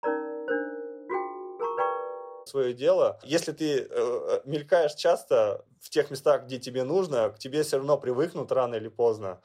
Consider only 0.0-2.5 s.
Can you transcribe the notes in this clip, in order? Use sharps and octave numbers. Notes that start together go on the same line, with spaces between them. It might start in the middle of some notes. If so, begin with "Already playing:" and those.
C#4 D#4 A#4 D5 A#5
D4 A#4 C5
F4 F#4 G#4 G5
G#4 A#4 A5 A#5 C#6
B4 D5 G5 A#5 C#6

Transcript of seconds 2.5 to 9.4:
свое дело. Если ты э, мелькаешь часто в тех местах, где тебе нужно, к тебе все равно привыкнут рано или поздно,